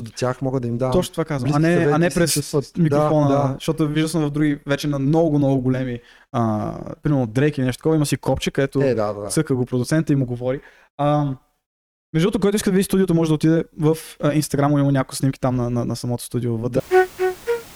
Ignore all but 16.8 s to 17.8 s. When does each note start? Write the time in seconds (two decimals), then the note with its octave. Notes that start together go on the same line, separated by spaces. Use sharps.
16.91 F#4
17.19 F#4
17.47 A#4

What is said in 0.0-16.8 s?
до тях, мога да им давам. Точно това казвам. А не, съвети а не през чувстват. микрофона, Да, да. защото виждал съм в други, вече на много, много големи, а, примерно Дрейк и нещо такова, има си копче, където Е, да. да. цъка го продуцента и му говори. А, между другото, който иска да види студиото, може да отиде в Инстаграм, има няколко снимки там на, на, на самото студио вътре.